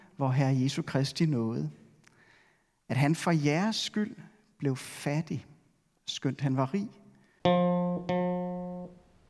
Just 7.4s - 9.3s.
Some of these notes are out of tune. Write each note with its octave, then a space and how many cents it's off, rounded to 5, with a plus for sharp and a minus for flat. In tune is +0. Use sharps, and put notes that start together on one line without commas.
F3 +25
F3 +45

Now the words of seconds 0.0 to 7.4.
hvor Herre Jesu Kristi nåde, at han for jeres skyld blev fattig, skønt han var rig,